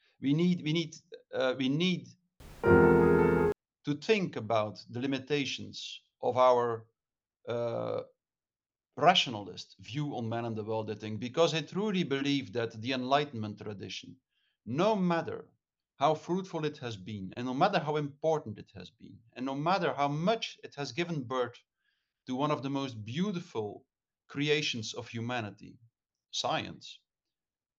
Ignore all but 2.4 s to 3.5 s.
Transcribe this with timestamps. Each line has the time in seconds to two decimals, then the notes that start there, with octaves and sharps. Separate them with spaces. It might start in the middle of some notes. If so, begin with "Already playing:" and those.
2.63 E2 C3 F3 G#3 A#4
2.82 A4
3.00 G#4
3.19 A4
3.36 G#4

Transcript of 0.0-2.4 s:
We need, we need, uh, we need